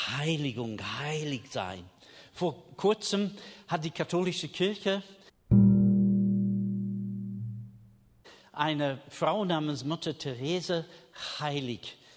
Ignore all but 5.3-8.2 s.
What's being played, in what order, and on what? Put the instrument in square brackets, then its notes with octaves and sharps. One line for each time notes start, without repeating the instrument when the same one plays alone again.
[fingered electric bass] A#2 G3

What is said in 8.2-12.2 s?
eine Frau namens Mutter Therese heilig